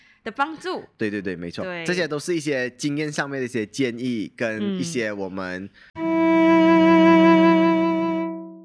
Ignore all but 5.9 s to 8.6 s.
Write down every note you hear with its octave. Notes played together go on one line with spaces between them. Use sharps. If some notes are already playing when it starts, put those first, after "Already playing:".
F#3 E4